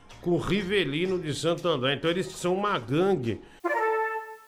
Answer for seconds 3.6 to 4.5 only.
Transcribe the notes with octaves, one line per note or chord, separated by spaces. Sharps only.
F4
D5
A#4
A4